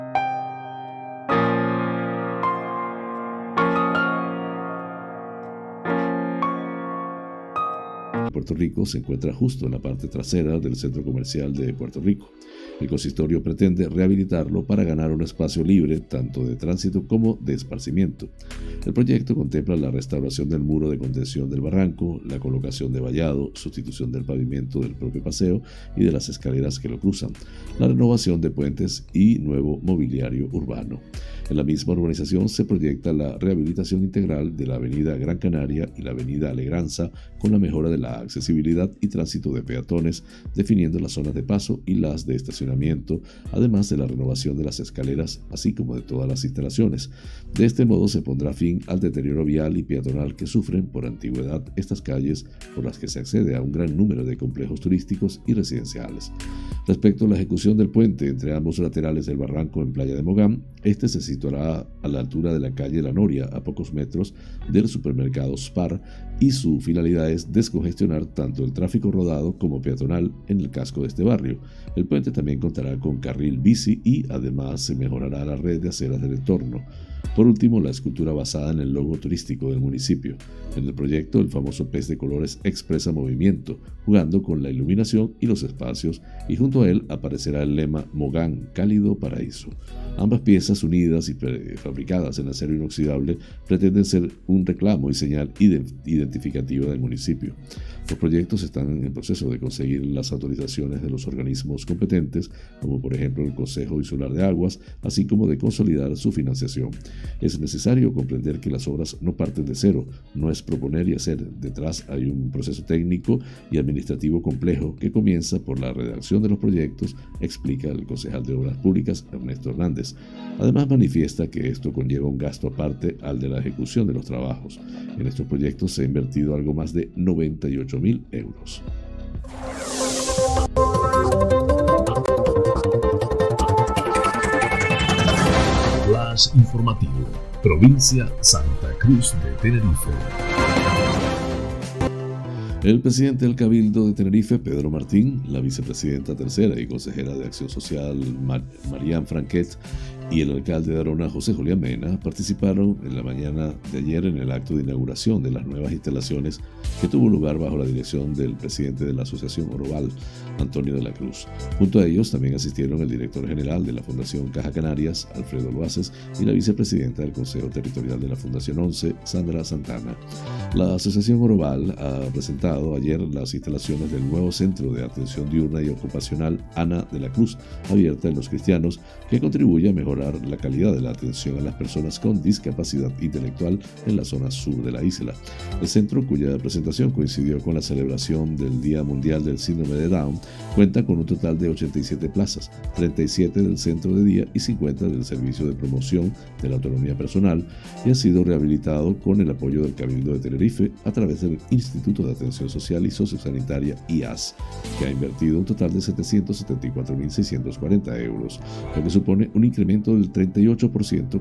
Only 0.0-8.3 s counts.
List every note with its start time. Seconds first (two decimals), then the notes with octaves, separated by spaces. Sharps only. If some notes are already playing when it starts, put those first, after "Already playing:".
Already playing: C3 D#5
0.15 G5
1.29 A#2 F3 A#3 C#4 D#6
2.43 C6
3.57 F3 A#3 C#4 C#6
3.76 D#6
3.95 F6
5.85 F3 A#3 C#4
6.42 C#6
7.56 D#6
8.14 A#2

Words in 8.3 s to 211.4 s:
Puerto Rico se encuentra justo en la parte trasera del centro comercial de Puerto Rico. El consistorio pretende rehabilitarlo para ganar un espacio libre tanto de tránsito como de esparcimiento. El proyecto contempla la restauración del muro de contención del barranco, la colocación de vallado, sustitución del pavimento del propio paseo y de las escaleras que lo cruzan, la renovación de puentes y nuevo mobiliario urbano. En la misma urbanización se proyecta la rehabilitación integral de la avenida Gran Canaria y la avenida Alegranza con la mejora de la accesibilidad y tránsito de peatones, definiendo las zonas de paso y las de estacionamiento, además de la renovación de las escaleras, así como de todas las instalaciones. De este modo se pondrá fin al deterioro vial y peatonal que sufren por antigüedad estas calles por las que se accede a un gran número de complejos turísticos y residenciales. Respecto a la ejecución del puente entre ambos laterales del barranco en Playa de Mogán, este se situará a la altura de la calle La Noria, a pocos metros del supermercado Spar, y su finalidad es descongestionar tanto el tráfico rodado como peatonal en el casco de este barrio. El puente también contará con carril bici y además se mejorará la red de aceras del entorno. Por último, la escultura basada en el logo turístico del municipio. En el proyecto, el famoso pez de colores expresa movimiento, jugando con la iluminación y los espacios, y junto a él aparecerá el lema Mogán, cálido paraíso. Ambas piezas, unidas y fabricadas en acero inoxidable, pretenden ser un reclamo y señal identificativa del municipio. Los proyectos están en proceso de conseguir las autorizaciones de los organismos competentes, como por ejemplo el Consejo Insular de Aguas, así como de consolidar su financiación. Es necesario comprender que las obras no parten de cero, no es proponer y hacer. Detrás hay un proceso técnico y administrativo complejo que comienza por la redacción de los proyectos, explica el concejal de Obras Públicas Ernesto Hernández. Además manifiesta que esto conlleva un gasto aparte al de la ejecución de los trabajos. En estos proyectos se ha invertido algo más de 98 mil euros. Flash informativo, provincia Santa Cruz de Tenerife. El presidente del Cabildo de Tenerife, Pedro Martín, la vicepresidenta tercera y consejera de Acción Social, Marianne Franquet, y el alcalde de Arona, José Julián Mena, participaron en la mañana de ayer en el acto de inauguración de las nuevas instalaciones que tuvo lugar bajo la dirección del presidente de la Asociación Oroval, Antonio de la Cruz. Junto a ellos también asistieron el director general de la Fundación Caja Canarias, Alfredo Luaces, y la vicepresidenta del Consejo Territorial de la Fundación 11, Sandra Santana. La Asociación Oroval ha presentado ayer las instalaciones del nuevo Centro de Atención Diurna y Ocupacional Ana de la Cruz, abierta en los cristianos, que contribuye a mejorar la calidad de la atención a las personas con discapacidad intelectual en la zona sur de la isla. El centro, cuya presentación coincidió con la celebración del Día Mundial del Síndrome de Down, cuenta con un total de 87 plazas, 37 del centro de día y 50 del servicio de promoción de la autonomía personal, y ha sido rehabilitado con el apoyo del Cabildo de Tenerife a través del Instituto de Atención Social y Sociosanitaria IAS, que ha invertido un total de 774.640 euros, lo que supone un incremento del 38%